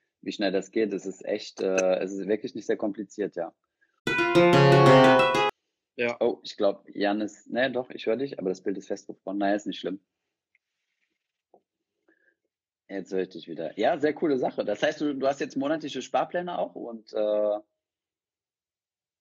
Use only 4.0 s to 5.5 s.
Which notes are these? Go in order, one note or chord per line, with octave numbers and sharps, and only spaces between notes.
B4
F4
F3
C#3
F#4
C3
B4
E5
G#4